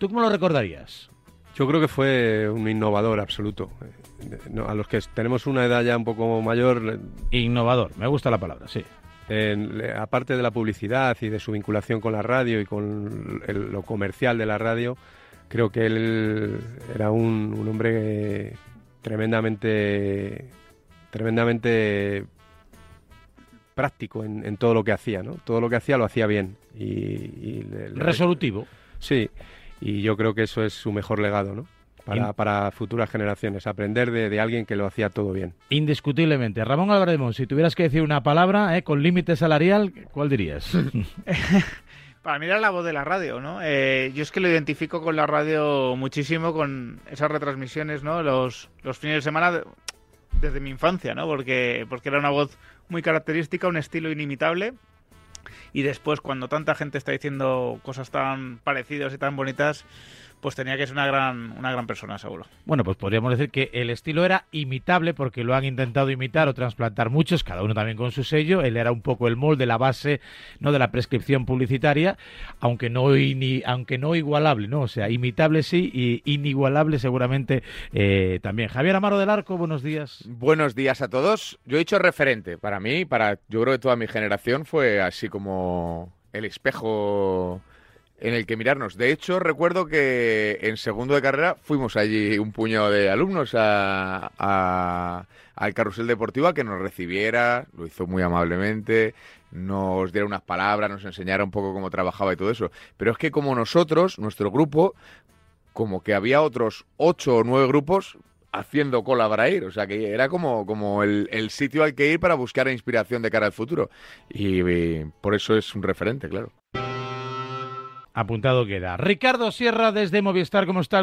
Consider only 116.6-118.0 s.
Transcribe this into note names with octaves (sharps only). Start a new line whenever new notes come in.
B2 G4 C5 E6